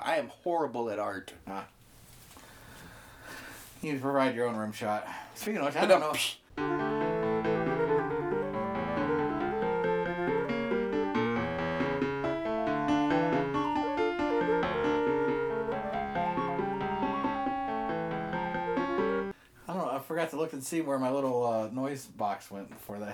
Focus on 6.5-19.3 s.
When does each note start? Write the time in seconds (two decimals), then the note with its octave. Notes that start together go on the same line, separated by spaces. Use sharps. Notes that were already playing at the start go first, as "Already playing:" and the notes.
6.57 D3 G4
6.68 F4
6.78 A3 G4
6.90 A4
7.01 E3
7.23 A2
7.44 E3 A4
7.55 G4
7.66 C#3 G4
7.77 A#4
7.88 D3 A4
7.99 G4
8.10 D3 A#4
8.21 F4
8.31 G3 A#4
8.42 C#5
8.53 A2 C#5
8.64 D5
8.75 E2 C#5
8.86 D5
8.97 D3 C#5
9.08 A#4
9.18 C#2 A4
9.30 E4
9.40 C#2 F4
9.51 A4
9.62 F3 A#4
9.83 F3 A4
10.05 F3 F4
10.16 F4
10.27 C#3 A4
10.38 A#4
10.45 D5
10.49 A#3 C#5
10.71 G3 A#4
10.92 D4 A4
11.04 G4
11.15 A#2 A4
11.25 A#4
11.36 E2 C#5
11.58 E2
11.80 C#3
12.02 C#3
12.23 E4 D5
12.34 E5
12.45 A3
12.56 F5
12.67 D3
12.88 D4
13.10 E3 G5
13.21 F5
13.32 C#3 F5
13.54 D4 C#6
13.65 A#5
13.75 D4 G5
13.82 A#4
13.87 C#5
13.97 F4 A4
14.19 D4 D5
14.31 A#4
14.41 F3
14.46 A4
14.52 A#4
14.63 D2 C#5
14.74 A#4
14.84 D4
15.06 C#3
15.28 C#3
15.50 A3
15.66 A#4
15.72 C#2 C#5
15.83 D5
15.93 C#2 F5
16.15 F3 F5
16.26 A5
16.36 C#3 C#6
16.48 F5
16.59 G3 G5
16.73 A#5
16.81 C#2
16.88 A#5
17.02 C#4 A5
17.13 C#6
17.24 C#4 A5
17.35 G5
17.46 C#4
17.68 A3
17.89 E3
18.11 C#2
18.33 F3 A#5
18.44 G5
18.54 F3 G5
18.66 A#4
18.76 C#4 F4
18.88 F4
18.98 G3 A4
19.09 A#4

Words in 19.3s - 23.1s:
I don't know. I forgot to look and see where my little uh, noise box went for that